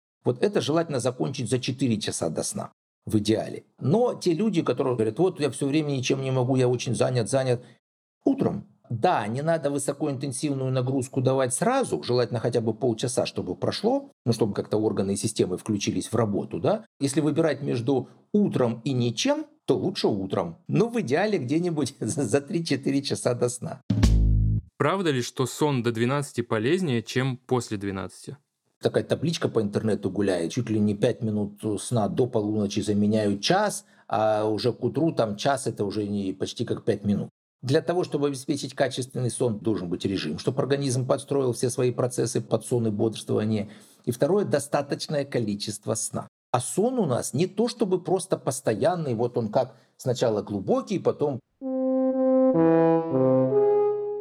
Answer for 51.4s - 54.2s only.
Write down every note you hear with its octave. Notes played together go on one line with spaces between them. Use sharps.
C4
C4
E3
C3
G#4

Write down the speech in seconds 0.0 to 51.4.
Вот это желательно закончить за 4 часа до сна в идеале. Но те люди, которые говорят, вот я все время ничем не могу, я очень занят, занят, утром. Да, не надо высокоинтенсивную нагрузку давать сразу, желательно хотя бы полчаса, чтобы прошло, ну, чтобы как-то органы и системы включились в работу, да. Если выбирать между утром и ничем, то лучше утром. Ну, в идеале где-нибудь за 3-4 часа до сна. Правда ли, что сон до 12 полезнее, чем после 12? Такая табличка по интернету гуляет, чуть ли не 5 минут сна до полуночи заменяют час, а уже к утру там час это уже не почти как 5 минут. Для того, чтобы обеспечить качественный сон, должен быть режим, чтобы организм подстроил все свои процессы под сон и бодрствование. И второе, достаточное количество сна. А сон у нас не то чтобы просто постоянный, вот он как сначала глубокий, потом